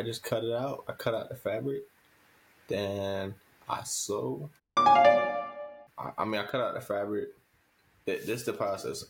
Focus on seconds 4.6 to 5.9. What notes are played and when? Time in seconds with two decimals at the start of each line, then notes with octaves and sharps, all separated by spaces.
4.77 D6
4.86 G#5
4.95 F5
5.05 D5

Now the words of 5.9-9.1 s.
I, I mean, I cut out the fabric. This is the process.